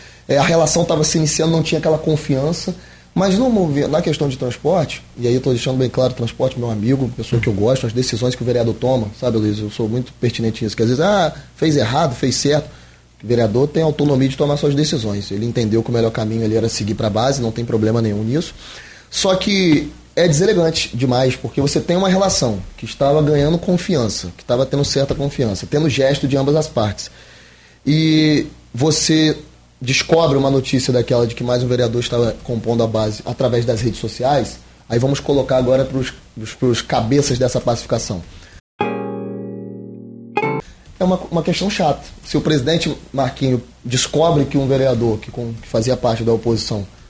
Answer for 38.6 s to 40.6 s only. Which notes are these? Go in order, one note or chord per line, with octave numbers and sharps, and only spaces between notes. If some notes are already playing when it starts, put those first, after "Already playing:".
A#2 G3 A#3 C#4 G#4
G#4
C#3 E3 G3 C4 A4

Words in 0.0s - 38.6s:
é, a relação estava se iniciando, não tinha aquela confiança. Mas no, na questão de transporte, e aí eu estou deixando bem claro, transporte, meu amigo, pessoa que eu gosto, as decisões que o vereador toma, sabe, Luiz? Eu sou muito pertinente nisso, que às vezes, ah, fez errado, fez certo. O vereador tem autonomia de tomar suas decisões. Ele entendeu que o melhor caminho ali era seguir para a base, não tem problema nenhum nisso. Só que é deselegante demais, porque você tem uma relação que estava ganhando confiança, que estava tendo certa confiança, tendo gesto de ambas as partes. E você descobre uma notícia daquela de que mais um vereador estava compondo a base através das redes sociais, aí vamos colocar agora para os cabeças dessa pacificação.